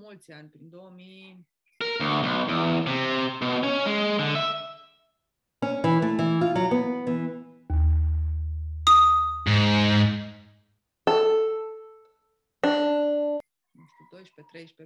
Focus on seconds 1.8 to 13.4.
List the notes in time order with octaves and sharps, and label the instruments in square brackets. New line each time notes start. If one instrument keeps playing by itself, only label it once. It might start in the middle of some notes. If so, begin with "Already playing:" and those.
[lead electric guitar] A#4
D2
B1
E2
C3
B2
C#4
G#3
D3
E5
[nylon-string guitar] C#4
E3
A3
E3
F4
F#3
B3
E3
[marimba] D#2
[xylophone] D#6
[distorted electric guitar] G#2
[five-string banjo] A4
D4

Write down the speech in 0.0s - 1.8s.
mulți ani, prin 2000,